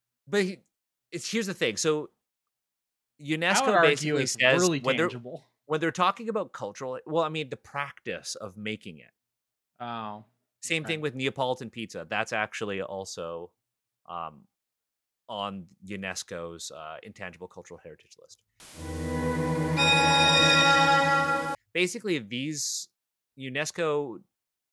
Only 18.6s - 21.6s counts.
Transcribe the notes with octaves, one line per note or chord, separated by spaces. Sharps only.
E2 D#3 B4
C#4 A#6 D#7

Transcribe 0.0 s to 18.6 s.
But he, it's here's the thing. So UNESCO basically says really when they're when they're talking about cultural, well, I mean the practice of making it. Oh, Same thing with Neapolitan pizza. That's actually also um, on UNESCO's uh, intangible cultural heritage list.